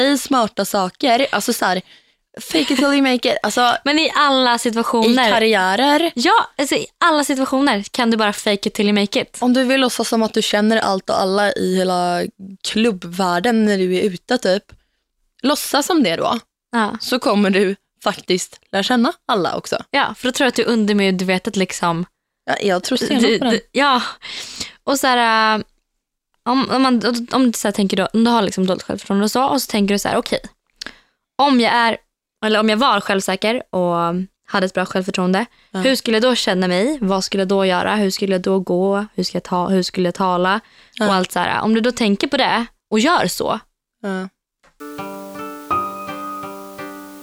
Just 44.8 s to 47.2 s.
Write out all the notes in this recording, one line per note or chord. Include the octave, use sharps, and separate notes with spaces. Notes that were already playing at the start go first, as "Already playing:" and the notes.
Already playing: D4 A4
G3
D4 A4
G3 D#6
D4 G4 C5
G3
D4 G4 C5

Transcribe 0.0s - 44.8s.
Säg smarta saker. Alltså så här, fake it till you make it. Alltså Men i alla i situationer. karriärer. Ja, alltså i alla situationer kan du bara fake it till you make it. Om du vill låtsas som att du känner allt och alla i hela klubbvärlden när du är ute typ. Låtsas som det då. Ja. Så kommer du faktiskt lära känna alla också. ja, för då tror jag att du undermedvetet liksom. Ja, jag tror stenhårt på den. du, ja, och så här, äh, om, om, man, om du så tänker då, om du har liksom dåligt självförtroende och så, och så tänker du så här, okej, om jag är, eller om jag var självsäker och hade ett bra självförtroende, Ja. hur skulle jag då känna mig? Vad skulle jag då göra? Hur skulle jag då gå? Hur, ska jag ta, hur skulle jag tala? Ja. Och allt så här. Om du då tänker på det och gör så, Ja.